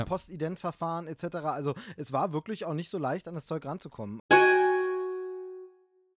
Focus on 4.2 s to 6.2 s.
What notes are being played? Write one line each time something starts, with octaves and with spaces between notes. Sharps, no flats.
F#4 G5 G#5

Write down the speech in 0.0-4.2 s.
Postident-Verfahren etc. Also es war wirklich auch nicht so leicht, an das Zeug ranzukommen.